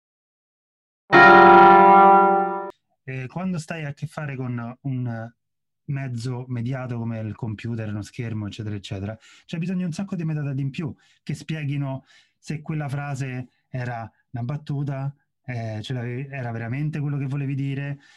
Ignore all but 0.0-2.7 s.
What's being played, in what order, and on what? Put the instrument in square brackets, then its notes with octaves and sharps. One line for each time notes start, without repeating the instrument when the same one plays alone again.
[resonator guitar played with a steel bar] F#3 F4 G#4 [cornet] G3